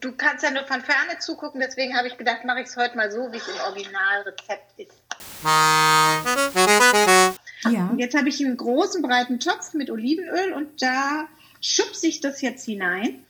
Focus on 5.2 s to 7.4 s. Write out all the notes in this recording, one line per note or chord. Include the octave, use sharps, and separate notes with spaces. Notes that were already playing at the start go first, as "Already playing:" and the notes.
D#3 D#4
B3
C#4
F#3 F#4
G#3 G#4
B3 B4
G#3 G#4
F#3 F#4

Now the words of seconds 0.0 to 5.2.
Du kannst ja nur von Ferne zugucken, deswegen habe ich gedacht, mache ich es heute mal so, wie es im Originalrezept ist.